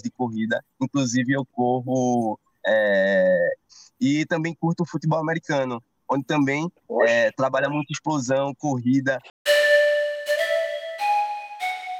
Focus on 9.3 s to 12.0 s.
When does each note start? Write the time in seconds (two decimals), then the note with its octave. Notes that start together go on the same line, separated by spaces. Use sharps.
9.47 D5
10.27 D5
10.38 E5
10.99 G#5
11.61 F#5